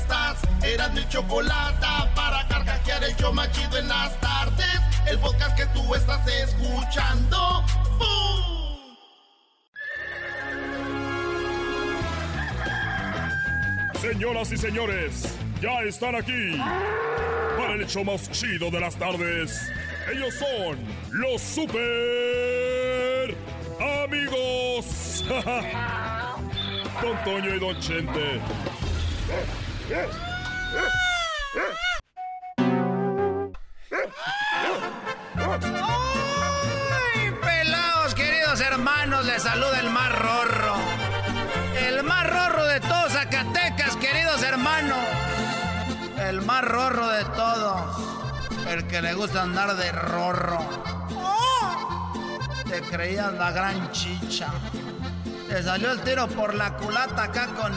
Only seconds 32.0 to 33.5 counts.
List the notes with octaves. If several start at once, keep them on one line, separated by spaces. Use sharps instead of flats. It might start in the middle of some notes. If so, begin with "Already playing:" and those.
F#5
F#5
C3 F#3 B3 G4
F#2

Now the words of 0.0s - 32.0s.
estás. Eran mi chocolate para carcajear el yo machido en las tardes. El podcast que tú estás escuchando. ¡Bum! Señoras y señores, ya están aquí el hecho más chido de las tardes. Ellos son los super amigos. Don Toño y Don Chente.